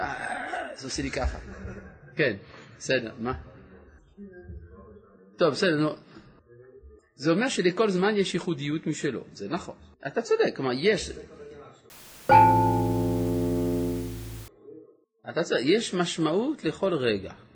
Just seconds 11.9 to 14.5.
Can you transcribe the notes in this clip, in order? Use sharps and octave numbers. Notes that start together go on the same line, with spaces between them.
A1 F2 C5 G#5 A5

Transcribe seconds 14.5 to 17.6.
אתה צודק, יש משמעות לכל רגע,